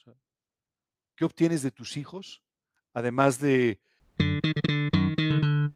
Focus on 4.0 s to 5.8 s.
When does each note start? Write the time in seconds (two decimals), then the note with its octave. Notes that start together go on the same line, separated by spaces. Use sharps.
4.19 F#2 D3
4.44 D#3
4.56 D3
4.64 D#3
4.68 D3
4.93 F#2 D#3
5.18 D#3
5.30 D3
5.42 D3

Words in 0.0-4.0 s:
¿Qué obtienes de tus hijos? Además de